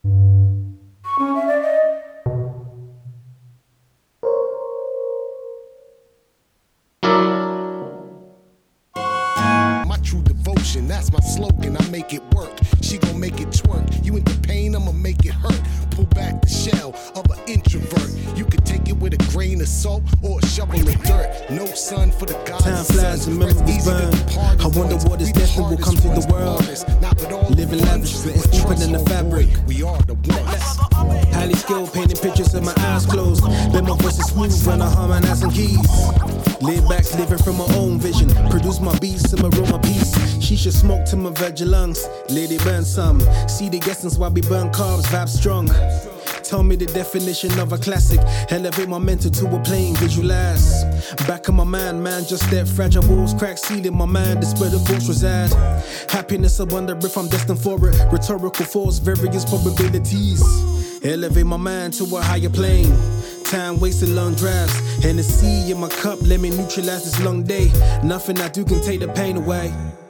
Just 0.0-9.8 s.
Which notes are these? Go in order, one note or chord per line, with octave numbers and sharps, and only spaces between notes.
G2
C#6
C#4
E5
D5
D#5
B2
A#4 C5 C#5
F#3 D4 E4 A#4 D5 E5
C5 F#5 C#6
G#2 E3 A#3 G#5